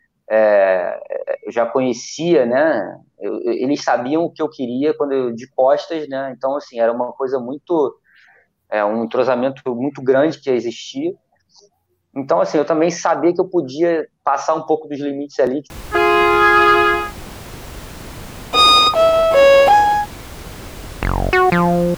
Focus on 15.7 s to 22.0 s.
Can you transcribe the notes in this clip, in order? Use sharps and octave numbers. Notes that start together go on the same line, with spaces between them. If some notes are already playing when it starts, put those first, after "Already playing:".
F4 G#4
D#6
E5
C#5
G#5
F#1
F#4
F3